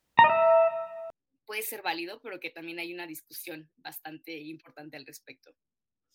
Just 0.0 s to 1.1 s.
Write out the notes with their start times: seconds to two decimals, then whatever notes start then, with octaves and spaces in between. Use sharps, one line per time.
0.19 A#5
0.24 D#5
0.30 E5